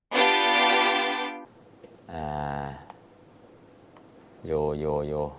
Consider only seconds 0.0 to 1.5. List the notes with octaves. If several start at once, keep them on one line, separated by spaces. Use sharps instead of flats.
B3 D4 F4 G4 G5 A6